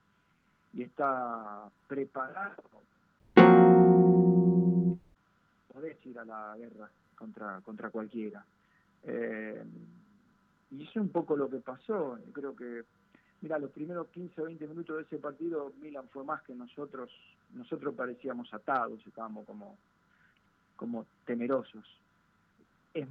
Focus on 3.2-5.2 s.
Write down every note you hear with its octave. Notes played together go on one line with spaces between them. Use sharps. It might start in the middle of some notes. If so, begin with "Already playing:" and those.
F3 F#3 A#3 C4 F#4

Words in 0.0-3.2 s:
y está preparado,